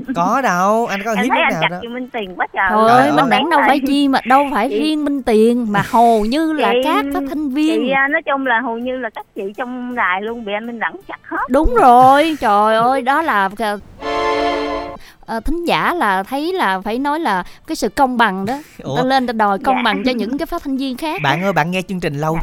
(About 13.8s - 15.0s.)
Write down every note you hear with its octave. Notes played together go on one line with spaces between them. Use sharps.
D4 F4 A4 C#5 E5 C6